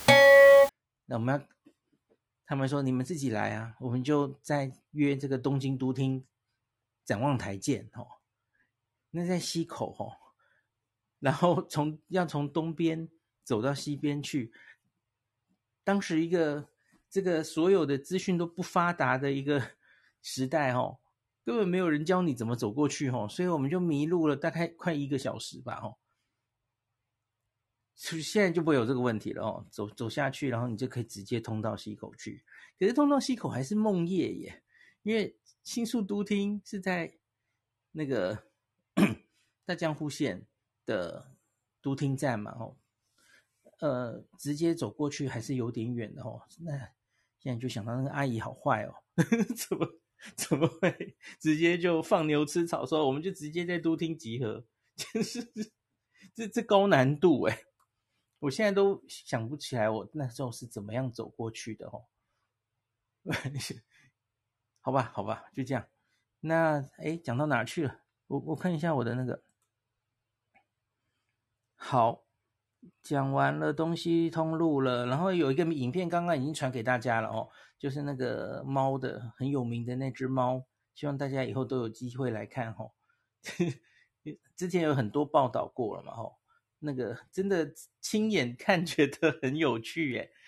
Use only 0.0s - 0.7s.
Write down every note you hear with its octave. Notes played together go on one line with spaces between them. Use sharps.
C#4